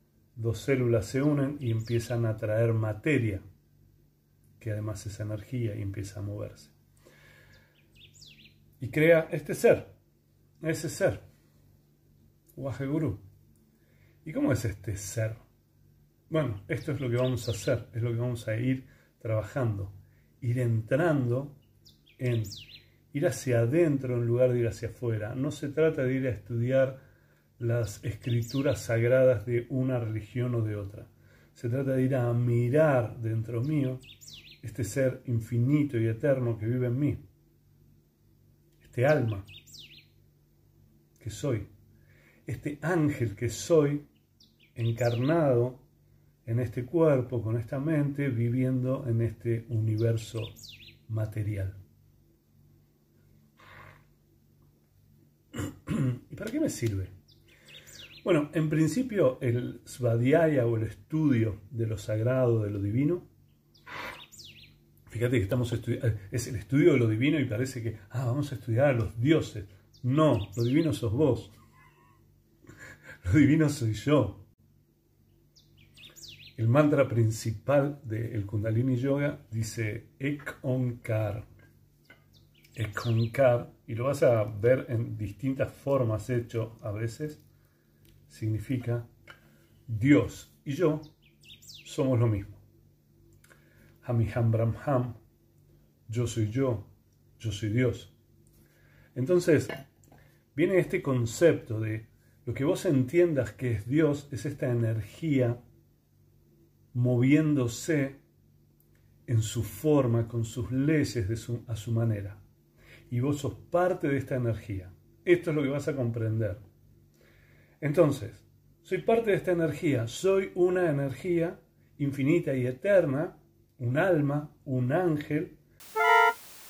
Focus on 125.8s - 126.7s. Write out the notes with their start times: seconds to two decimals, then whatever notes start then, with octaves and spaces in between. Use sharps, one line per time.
125.96 A4
126.00 F5
126.04 B5
126.07 A#4